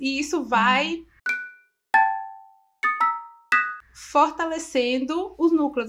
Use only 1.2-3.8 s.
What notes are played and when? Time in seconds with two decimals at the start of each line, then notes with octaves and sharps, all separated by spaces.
1.26 F#6 D7
1.94 G5 A5 G#6 A6
2.83 D#6 A6 C#7
3.00 A#5 E6 B6
3.52 D#6 F#6 G#6 A#6 B6 E7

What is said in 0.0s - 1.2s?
E isso vai